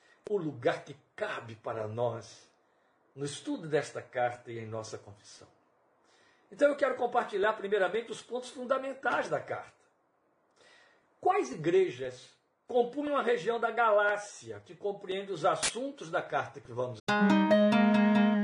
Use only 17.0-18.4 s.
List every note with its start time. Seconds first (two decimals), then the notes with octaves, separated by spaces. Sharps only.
17.08 G#3
17.19 G3
17.30 D#4
17.50 G#3 D#5
17.72 A#3
17.94 A#3
18.15 A#3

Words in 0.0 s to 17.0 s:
o lugar que cabe para nós no estudo desta carta e em nossa confissão. Então eu quero compartilhar primeiramente os pontos fundamentais da carta. Quais igrejas compunham a região da Galácia, que compreende os assuntos da carta que vamos